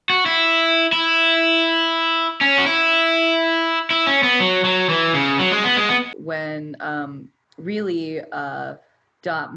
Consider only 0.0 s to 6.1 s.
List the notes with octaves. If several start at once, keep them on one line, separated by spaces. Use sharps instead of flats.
F#4
E4
E4
C#4
F#4
E4
E4
C#4
B3
F#3
F#3
E3
C#3
F#3
G#3
B3
G#3
B3